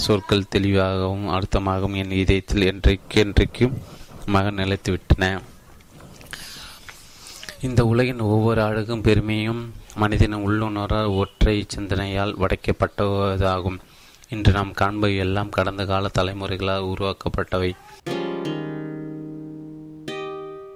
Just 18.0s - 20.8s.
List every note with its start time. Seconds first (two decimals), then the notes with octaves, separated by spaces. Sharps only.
18.06 F3 G3 G#3 C#4
18.45 D#3
20.08 G4 D#5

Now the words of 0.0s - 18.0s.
சொற்கள் தெளிவாகவும் அர்த்தமாகவும் என் இதயத்தில் என்றைக்கு என்றைக்கும் மக நிலைத்து விட்டன. இந்த உலகின் ஒவ்வொரு அழகும் பெருமையும் மனிதனின் உள்ளுணர ஒற்றை சிந்தனையால் வடைக்கப்பட்டதாகும். இன்று நாம் காண்பவை எல்லாம் கடந்த கால தலைமுறைகளால் உருவாக்கப்பட்டவை.